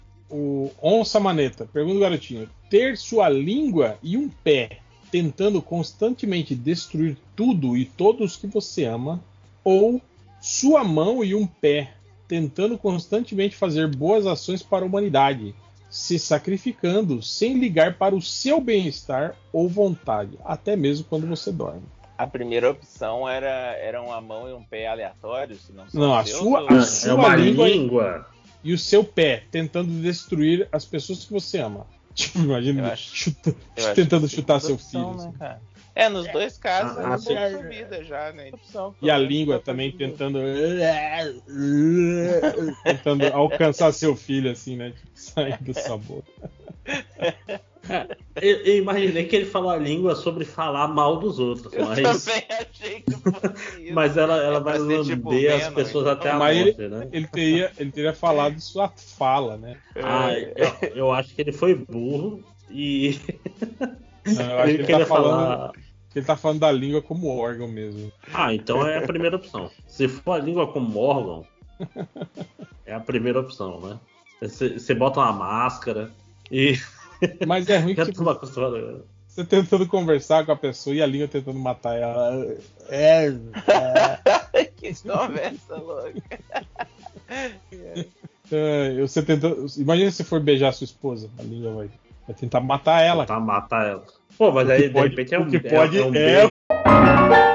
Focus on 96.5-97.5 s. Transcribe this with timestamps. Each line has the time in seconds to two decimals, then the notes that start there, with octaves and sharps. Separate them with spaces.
96.70 D#5
96.85 C#2 A2 C#4 D4 C6 D#6
97.01 B1 B2 C#4 F6 E7
97.16 D5 C#6
97.30 A#4 G5 A5 A6